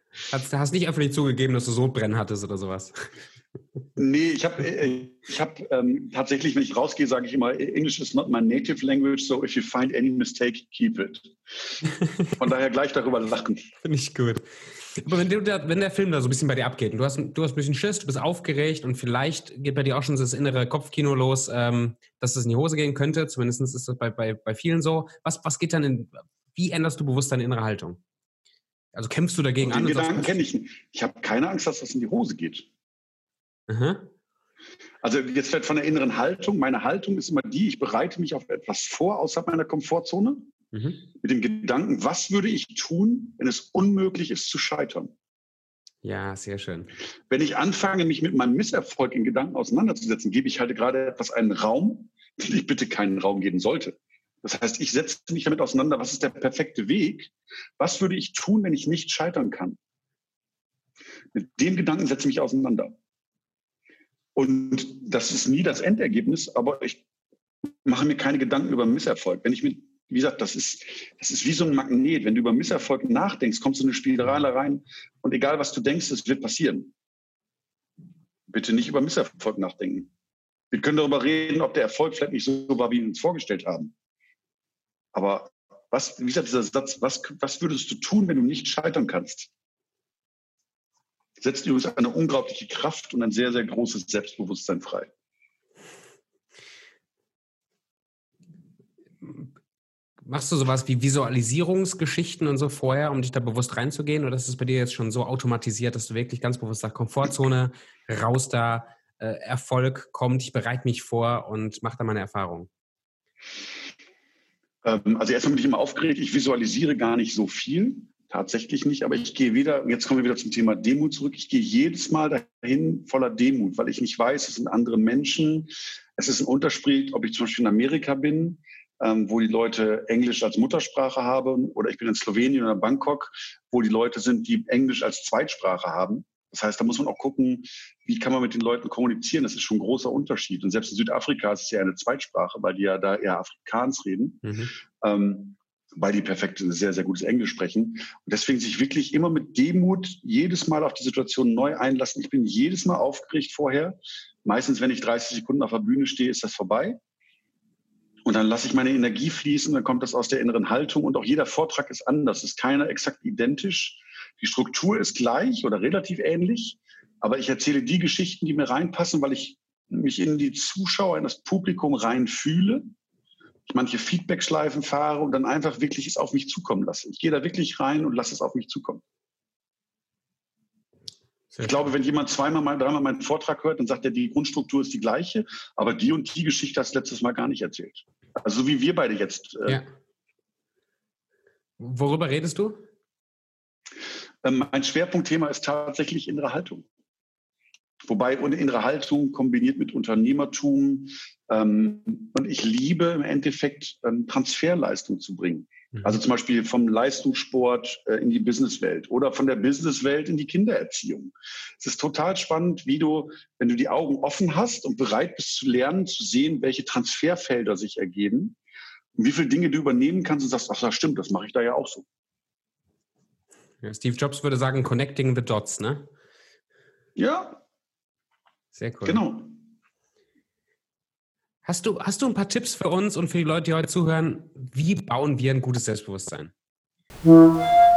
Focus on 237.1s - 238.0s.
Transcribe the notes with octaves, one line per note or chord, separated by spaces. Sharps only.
E3
F5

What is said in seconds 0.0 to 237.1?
Hast, hast nicht öffentlich zugegeben, dass du Sodbrennen hattest oder sowas? Nee, ich habe äh, ich hab, ähm, tatsächlich, wenn ich rausgehe, sage ich immer, English is not my native language, so if you find any mistake, keep it. Von daher gleich darüber lachen. Finde ich gut. Aber wenn, du da, wenn der Film da so ein bisschen bei dir abgeht und du hast, du hast ein bisschen Schiss, du bist aufgeregt und vielleicht geht bei dir auch schon das innere Kopfkino los, ähm, dass es in die Hose gehen könnte, zumindest ist das bei, bei, bei vielen so. Was, was geht dann in, wie änderst du bewusst deine innere Haltung? Also kämpfst du dagegen und den an? Gedanken kenne ich. Ich habe keine Angst, dass das in die Hose geht. Mhm. Also jetzt vielleicht von der inneren Haltung. Meine Haltung ist immer die, ich bereite mich auf etwas vor außerhalb meiner Komfortzone. Mhm. Mit dem Gedanken, was würde ich tun, wenn es unmöglich ist zu scheitern? Ja, sehr schön. Wenn ich anfange, mich mit meinem Misserfolg in Gedanken auseinanderzusetzen, gebe ich halt gerade etwas einen Raum, den ich bitte keinen Raum geben sollte. Das heißt, ich setze mich damit auseinander, was ist der perfekte Weg? Was würde ich tun, wenn ich nicht scheitern kann? Mit dem Gedanken setze ich mich auseinander. Und das ist nie das Endergebnis, aber ich mache mir keine Gedanken über Misserfolg. Wenn ich mit, wie gesagt, das ist, das ist wie so ein Magnet. Wenn du über Misserfolg nachdenkst, kommst du in eine Spirale rein und egal was du denkst, es wird passieren. Bitte nicht über Misserfolg nachdenken. Wir können darüber reden, ob der Erfolg vielleicht nicht so war, wie wir uns vorgestellt haben. Aber was, wie gesagt, dieser Satz, was, was würdest du tun, wenn du nicht scheitern kannst? Setzt übrigens eine unglaubliche Kraft und ein sehr, sehr großes Selbstbewusstsein frei. Machst du sowas wie Visualisierungsgeschichten und so vorher, um dich da bewusst reinzugehen? Oder ist es bei dir jetzt schon so automatisiert, dass du wirklich ganz bewusst sagst, Komfortzone, raus da, äh, Erfolg kommt, ich bereite mich vor und mach da meine Erfahrung? Ähm, also erstmal bin ich immer aufgeregt. Ich visualisiere gar nicht so viel. Tatsächlich nicht, aber ich gehe wieder, jetzt kommen wir wieder zum Thema Demut zurück. Ich gehe jedes Mal dahin voller Demut, weil ich nicht weiß, es sind andere Menschen. Es ist ein Unterschied, ob ich zum Beispiel in Amerika bin, ähm, wo die Leute Englisch als Muttersprache haben, oder ich bin in Slowenien oder Bangkok, wo die Leute sind, die Englisch als Zweitsprache haben. Das heißt, da muss man auch gucken, wie kann man mit den Leuten kommunizieren. Das ist schon ein großer Unterschied. Und selbst in Südafrika ist es ja eine Zweitsprache, weil die ja da eher Afrikaans reden. Mhm. Ähm, weil die perfekt sehr, sehr gutes Englisch sprechen. Und deswegen sich wirklich immer mit Demut jedes Mal auf die Situation neu einlassen. Ich bin jedes Mal aufgeregt vorher. Meistens, wenn ich 30 Sekunden auf der Bühne stehe, ist das vorbei. Und dann lasse ich meine Energie fließen, dann kommt das aus der inneren Haltung und auch jeder Vortrag ist anders, ist keiner exakt identisch. Die Struktur ist gleich oder relativ ähnlich, aber ich erzähle die Geschichten, die mir reinpassen, weil ich mich in die Zuschauer, in das Publikum reinfühle, ich manche Feedback-Schleifen fahre und dann einfach wirklich es auf mich zukommen lasse. Ich gehe da wirklich rein und lasse es auf mich zukommen. Sehr ich glaube, wenn jemand zweimal, mal, dreimal meinen Vortrag hört, dann sagt er, die Grundstruktur ist die gleiche, aber die und die Geschichte hast du letztes Mal gar nicht erzählt. Also so wie wir beide jetzt. Äh, ja. Worüber redest du? Ähm, mein Schwerpunktthema ist tatsächlich innere Haltung. Wobei innere Haltung kombiniert mit Unternehmertum. Ähm, und ich liebe im Endeffekt ähm, Transferleistung zu bringen. Mhm. Also zum Beispiel vom Leistungssport äh, in die Businesswelt oder von der Businesswelt in die Kindererziehung. Es ist total spannend, wie du, wenn du die Augen offen hast und bereit bist zu lernen, zu sehen, welche Transferfelder sich ergeben und wie viele Dinge du übernehmen kannst und sagst, ach, das stimmt, das mache ich da ja auch so. Ja, Steve Jobs würde sagen, connecting the dots, ne? Ja. Sehr cool. Genau. Hast du, hast du ein paar Tipps für uns und für die Leute, die heute zuhören? Wie bauen wir ein gutes Selbstbewusstsein?